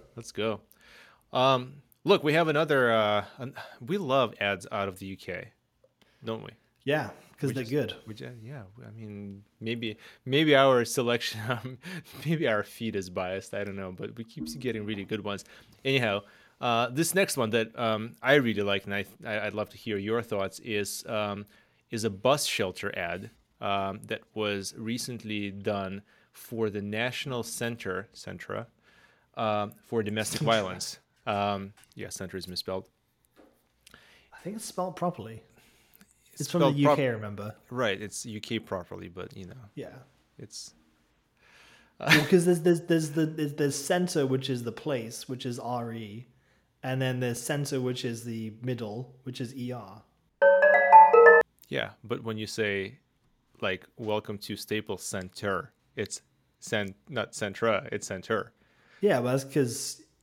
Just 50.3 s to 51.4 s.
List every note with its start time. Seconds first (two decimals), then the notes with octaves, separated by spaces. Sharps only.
50.42 C#5
50.62 D5
50.74 F5
50.92 A5
51.13 A#4
51.26 D#5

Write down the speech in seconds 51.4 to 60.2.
Yeah, but when you say like welcome to Staples Center, it's cent not Centra, it's Center. Yeah, but that's because